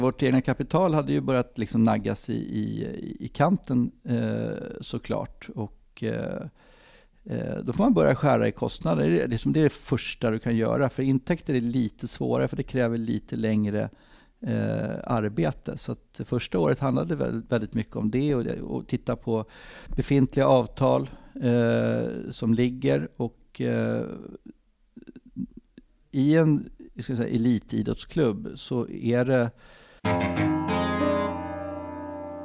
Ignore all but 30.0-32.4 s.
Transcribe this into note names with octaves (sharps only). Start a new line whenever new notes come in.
F2 G#2
G2
G#2 D#3
F2 G#3
D4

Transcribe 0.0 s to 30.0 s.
vårt egna kapital hade ju börjat liksom naggas i, i, i kanten eh, såklart. Och eh, Eh, då får man börja skära i kostnader. Det är, det, är det första du kan göra. För intäkter är lite svårare för det kräver lite längre eh, arbete. Så att första året handlade väldigt, väldigt mycket om det och, och titta på befintliga avtal eh, som ligger och eh, i en ska säga, elitidrottsklubb så är det